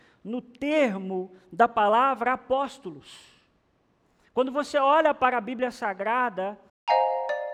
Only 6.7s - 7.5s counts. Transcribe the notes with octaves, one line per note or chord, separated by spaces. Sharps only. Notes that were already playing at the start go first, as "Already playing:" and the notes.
C5 D#5 F5 F#5 G#5 A#5
D5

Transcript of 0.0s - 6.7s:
no termo da palavra apóstolos. Quando você olha para a Bíblia Sagrada,